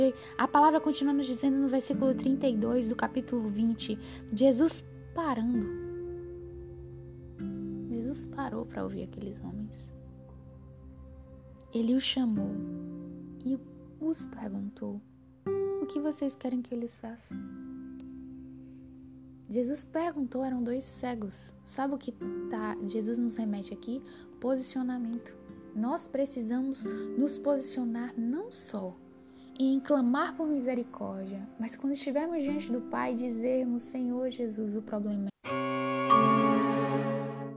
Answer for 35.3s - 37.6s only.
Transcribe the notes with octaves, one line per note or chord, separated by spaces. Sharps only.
C3 C#5
C#3 A3 C#4 C#6 D6